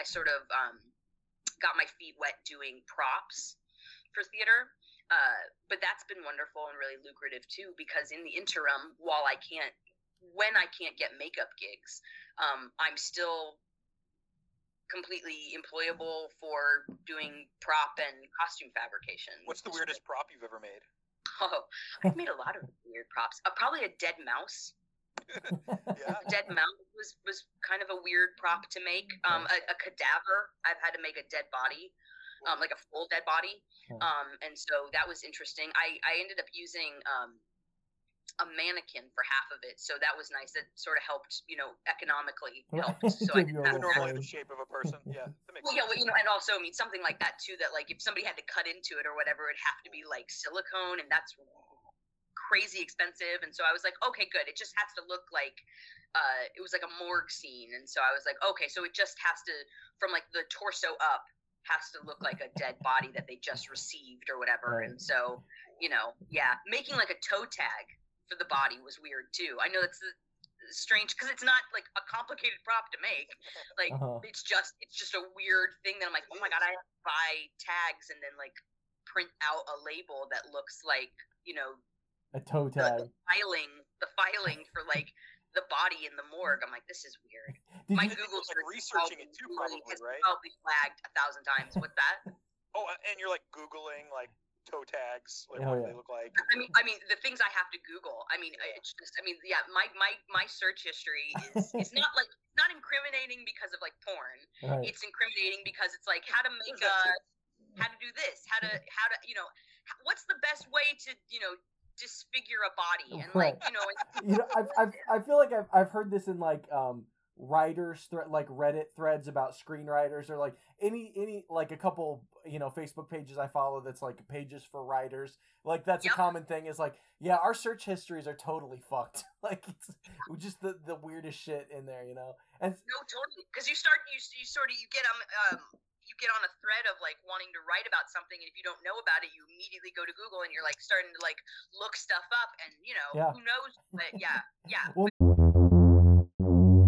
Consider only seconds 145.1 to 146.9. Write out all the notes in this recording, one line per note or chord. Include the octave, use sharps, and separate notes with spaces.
F2
E2
F2
F2
F#2
F2
F#2